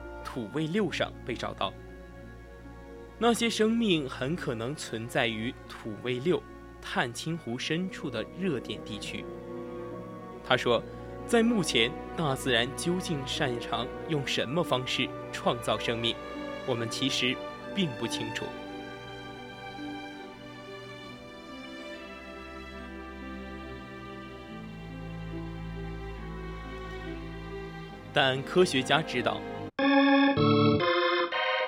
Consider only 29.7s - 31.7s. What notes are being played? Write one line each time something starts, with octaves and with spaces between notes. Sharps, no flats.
C#4 C#5 G#5 A6
A2 D3 C#6 E6
F4 C5 C6 D#6 A6
C5 D#5 F#5 A#5 C6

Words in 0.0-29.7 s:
土卫六上被找到。那些生命很可能存在于土卫六碳青湖深处的热点地区。他说。在目前，大自然究竟擅长用什么方式创造生命，我们其实并不清楚。但科学家知道，